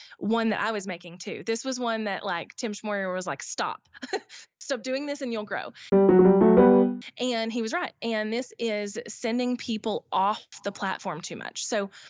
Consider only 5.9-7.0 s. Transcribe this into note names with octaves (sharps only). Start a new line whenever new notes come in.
G3
F#3
F#3
G3
F#3 A3
G3 B3